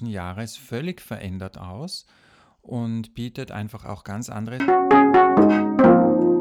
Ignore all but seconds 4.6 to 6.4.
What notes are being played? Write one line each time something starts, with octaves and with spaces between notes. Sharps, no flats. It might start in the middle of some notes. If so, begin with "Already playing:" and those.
Already playing: C#4
F#4
C#4 G#4
F#4
G#3 D#4
C4
F3 A#3